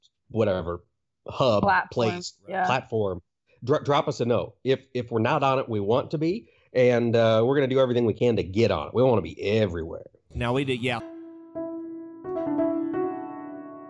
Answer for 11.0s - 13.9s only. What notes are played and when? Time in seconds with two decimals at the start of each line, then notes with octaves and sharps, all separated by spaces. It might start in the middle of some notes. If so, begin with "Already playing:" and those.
Already playing: E4
11.55 E4
12.24 F#4
12.35 E4
12.46 D4
12.58 E4
12.94 F#4